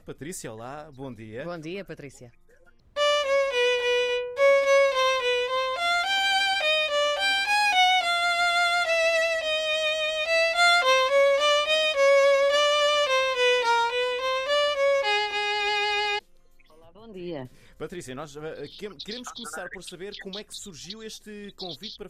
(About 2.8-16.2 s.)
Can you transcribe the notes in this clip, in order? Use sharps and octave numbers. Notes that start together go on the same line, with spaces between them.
D5
C#5
B4
B4
C#5
C#5
C5
B4
C5
F5
G5
D#5
D5
G5
G#5
F#5
F5
E5
D#5
E5
F5
C5
C#5
D5
D#5
C#5
D5
C5
B4
A#4
B4
C5
D5
C#5
G#4
G#4